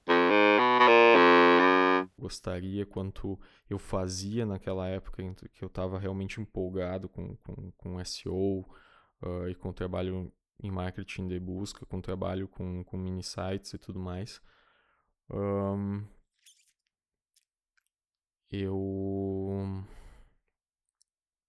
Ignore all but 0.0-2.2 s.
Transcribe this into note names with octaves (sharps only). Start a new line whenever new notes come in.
F2
G#2
B2
B2
A#2
F2
F#2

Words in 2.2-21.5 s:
gostaria, quanto eu fazia naquela época em que eu estava realmente empolgado com, com, com SEO uh, e com o trabalho em marketing de busca, com o trabalho com, com mini sites e tudo mais. Um, eu